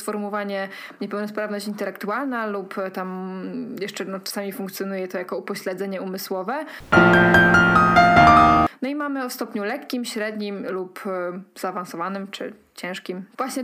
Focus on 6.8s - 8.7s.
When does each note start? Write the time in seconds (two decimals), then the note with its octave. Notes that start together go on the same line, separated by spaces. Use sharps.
6.92 A#1 A2 F3 F6
7.13 G6
7.34 G6
7.54 F6
7.75 D#6
7.96 F5
8.16 D#2 D#3 F5
8.27 D6
8.37 D#6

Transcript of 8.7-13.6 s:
No i mamy o stopniu lekkim, średnim lub e, zaawansowanym, czy ciężkim. Właśnie